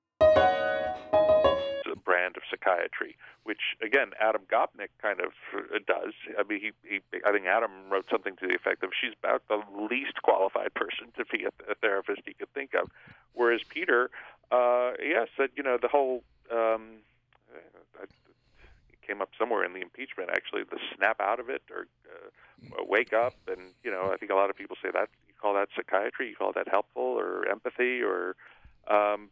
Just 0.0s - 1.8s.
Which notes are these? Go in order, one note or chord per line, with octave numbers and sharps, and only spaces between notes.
D#5
C#5 F#5
D#5 G#5
D#5
C#5